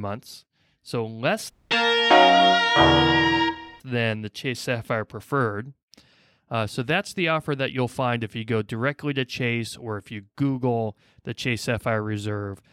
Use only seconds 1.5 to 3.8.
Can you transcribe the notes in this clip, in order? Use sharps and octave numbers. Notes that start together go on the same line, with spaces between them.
A#3 A#4 A5
F#3 C#4 D#4 F5
E2 B2 D3 E4